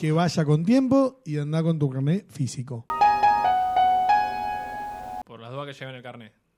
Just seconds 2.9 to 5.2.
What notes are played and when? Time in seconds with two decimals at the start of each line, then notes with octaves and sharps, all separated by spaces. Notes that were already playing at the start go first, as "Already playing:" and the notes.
Already playing: A#5 D#6
3.01 G#5
3.23 G#5
3.44 F#5
3.76 F#5
4.09 G#5